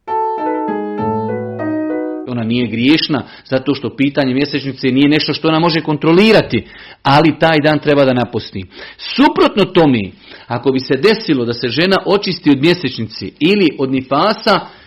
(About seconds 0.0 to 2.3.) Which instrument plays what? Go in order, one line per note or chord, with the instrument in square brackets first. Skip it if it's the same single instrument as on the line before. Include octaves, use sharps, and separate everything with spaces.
[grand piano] F#4 [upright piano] A4
[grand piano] D#4 [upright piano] A4
[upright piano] B4
A4
[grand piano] G#3 [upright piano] G#4
[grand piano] A2 [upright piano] A4
[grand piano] F#4 [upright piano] B4
[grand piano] D#4 [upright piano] D#5
[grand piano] F#4 [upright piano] B4